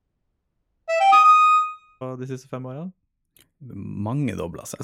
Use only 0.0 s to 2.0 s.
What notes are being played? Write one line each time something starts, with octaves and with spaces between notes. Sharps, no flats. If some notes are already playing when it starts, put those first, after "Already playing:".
E5
G5
D#6
D#6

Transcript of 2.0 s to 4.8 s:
de siste fem årene? mange dobla seg.